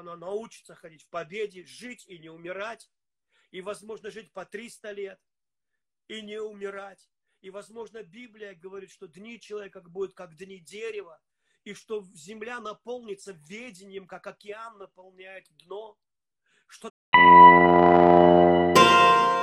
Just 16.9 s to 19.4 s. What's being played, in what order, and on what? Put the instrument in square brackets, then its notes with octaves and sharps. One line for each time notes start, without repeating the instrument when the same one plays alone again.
[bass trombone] F2 [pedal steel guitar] B5
[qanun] A#4 C5 F5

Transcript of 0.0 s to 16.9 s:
она научится ходить в победе, жить и не умирать. И, возможно, жить по 300 лет и не умирать. И, возможно, Библия говорит, что дни человека будут как дни дерева, и что земля наполнится ведением, как океан наполняет дно. Что